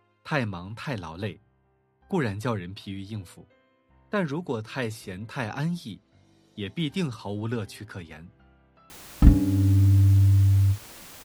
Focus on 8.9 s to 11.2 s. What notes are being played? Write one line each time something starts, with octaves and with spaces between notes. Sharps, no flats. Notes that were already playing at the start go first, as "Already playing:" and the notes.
G2 C#4